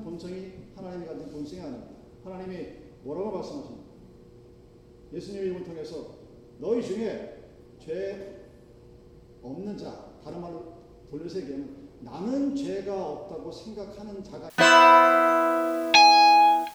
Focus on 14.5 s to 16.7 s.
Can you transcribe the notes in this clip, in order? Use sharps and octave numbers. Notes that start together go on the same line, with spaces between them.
B3 E4 C5
G#5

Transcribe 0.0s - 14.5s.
본성이 하나님이 가진 본성이 아닙니다. 하나님이 뭐라고 말씀하십니까? 예수님의 이름을 통해서 너희 중에 죄 없는 자, 다른 말로 돌려서 얘기하면 나는 죄가 없다고 생각하는 자가